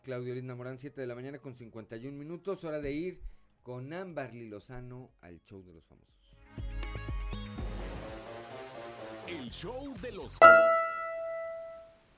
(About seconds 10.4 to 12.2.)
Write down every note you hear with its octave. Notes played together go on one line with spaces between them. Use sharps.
E5 E6 F6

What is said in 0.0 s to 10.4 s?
Claudio Linda Morán, 7 de la mañana con 51 minutos. Hora de ir con Amberly Lozano al show de los famosos. El show de los